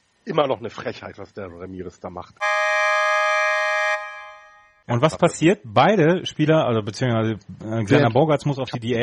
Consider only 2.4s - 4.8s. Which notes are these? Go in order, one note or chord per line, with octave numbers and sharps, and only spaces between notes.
D#5 G#5 C6 D6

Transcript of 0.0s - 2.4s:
Immer noch eine Frechheit, was der Ramirez da macht.